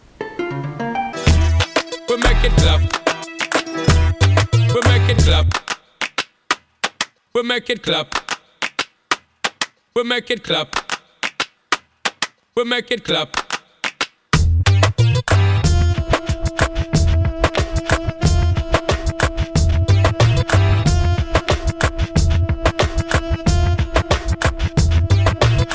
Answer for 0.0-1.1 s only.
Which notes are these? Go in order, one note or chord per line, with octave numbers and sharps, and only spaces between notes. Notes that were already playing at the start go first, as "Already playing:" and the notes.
A4
F4
C#3
D3
A#3
G5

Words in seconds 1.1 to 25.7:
We make it clap. We make it clap. We make it clap. We make it clap. We make it clap.